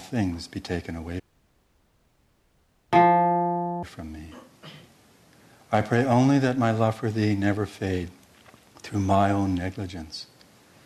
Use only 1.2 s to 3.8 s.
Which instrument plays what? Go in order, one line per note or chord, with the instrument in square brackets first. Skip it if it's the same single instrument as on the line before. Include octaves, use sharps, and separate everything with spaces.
[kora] F3